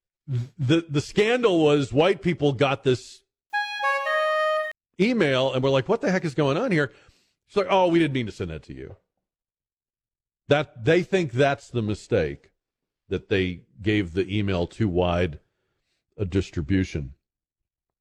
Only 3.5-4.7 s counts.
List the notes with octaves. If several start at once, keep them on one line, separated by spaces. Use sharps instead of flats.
G#5
C#5
D#5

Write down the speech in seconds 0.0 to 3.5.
the, the scandal was white people got this